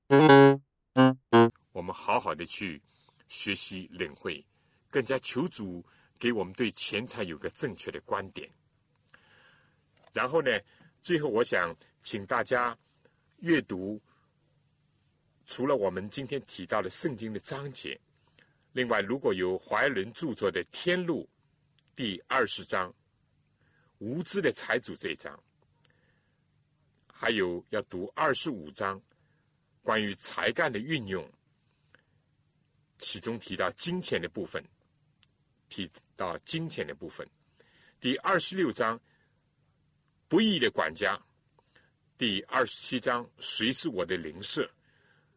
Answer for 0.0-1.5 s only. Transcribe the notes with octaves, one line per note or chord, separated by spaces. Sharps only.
C#3
D#3
C#3
C3
A#2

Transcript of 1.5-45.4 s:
我们好好的去学习领会，更加求主给我们对钱财有个正确的观点。然后呢，最后我想请大家阅读，除了我们今天提到的圣经的章节，另外如果有怀仁著作的《天路》第二十章“无知的财主”这一章。还有要读二十五章，关于才干的运用，其中提到金钱的部分，提到金钱的部分。第二十六章不义的管家，第二十七章谁是我的邻舍？